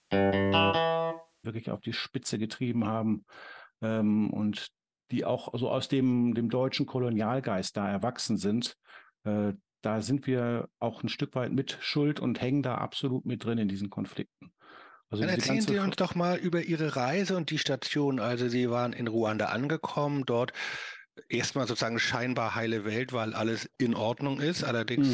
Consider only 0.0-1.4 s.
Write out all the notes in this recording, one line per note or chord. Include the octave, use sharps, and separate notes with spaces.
G2
G2
E3
E3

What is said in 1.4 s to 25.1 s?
wirklich auf die Spitze getrieben haben ähm, und die auch so aus dem, dem deutschen Kolonialgeist da erwachsen sind. Äh, da sind wir auch ein Stück weit mit Schuld und hängen da absolut mit drin in diesen Konflikten. Also Dann erzählen Sie uns doch mal über Ihre Reise und die Station. Also Sie waren in Ruanda angekommen, dort erstmal sozusagen scheinbar heile Welt, weil alles in Ordnung ist, allerdings mhm.